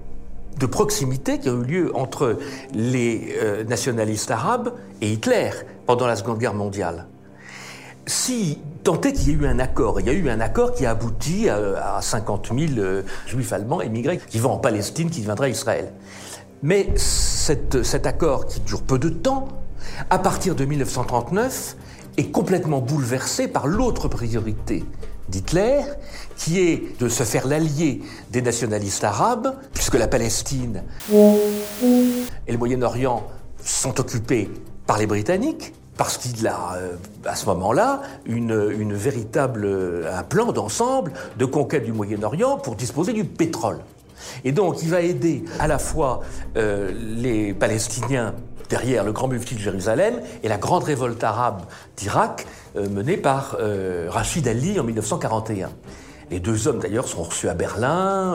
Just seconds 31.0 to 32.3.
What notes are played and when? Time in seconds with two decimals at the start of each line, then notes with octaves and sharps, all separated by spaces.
31.11 G#3
31.81 B3